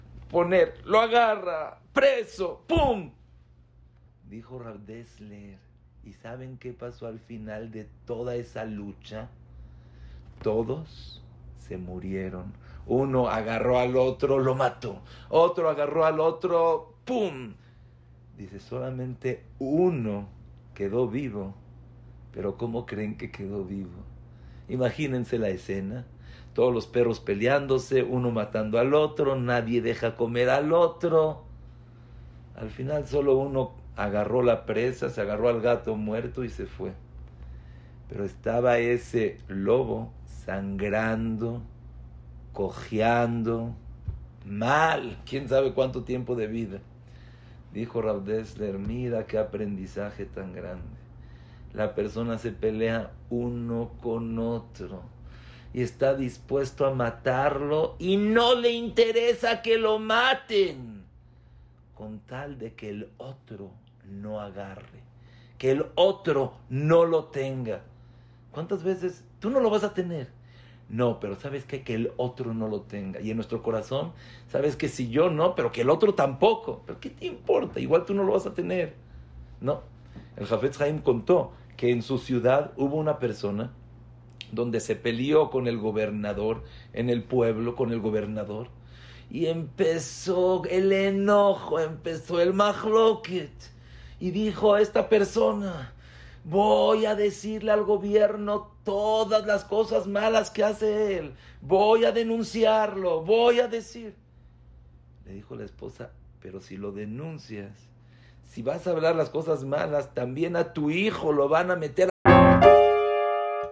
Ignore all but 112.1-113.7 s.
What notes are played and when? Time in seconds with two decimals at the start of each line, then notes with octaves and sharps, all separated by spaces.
112.25 A1 F2 C4 C#5
112.62 G#4 D5 F5